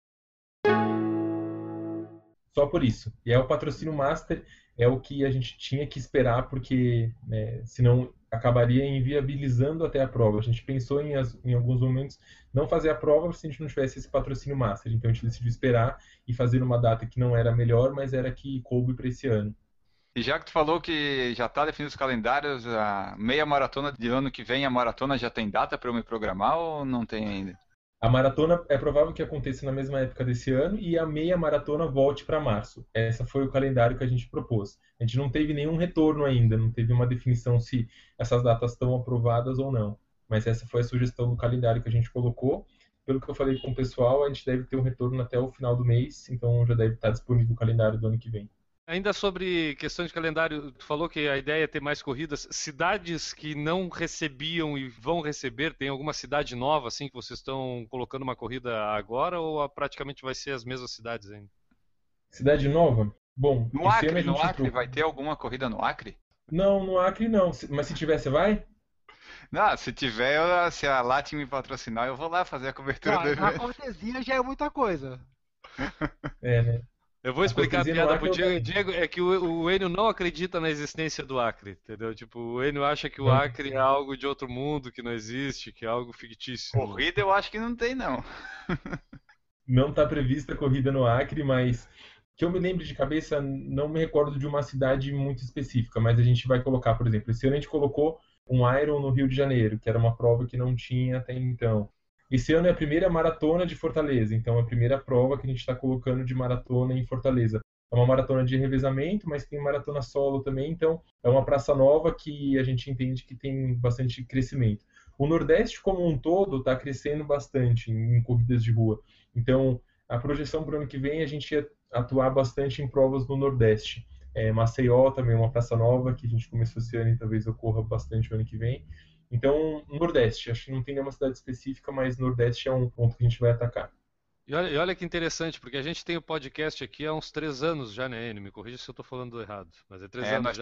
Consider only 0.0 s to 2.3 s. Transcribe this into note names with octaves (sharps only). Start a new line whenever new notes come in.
A2 E3 F#4 G#4